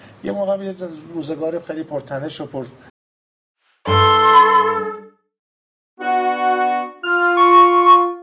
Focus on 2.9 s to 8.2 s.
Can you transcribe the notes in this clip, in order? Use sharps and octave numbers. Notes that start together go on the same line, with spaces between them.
G2 A4 C6
B3 D4 F#4
F4 F6
C#6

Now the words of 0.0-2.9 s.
یه موقع یه روزگار خیلی پرتنش و پر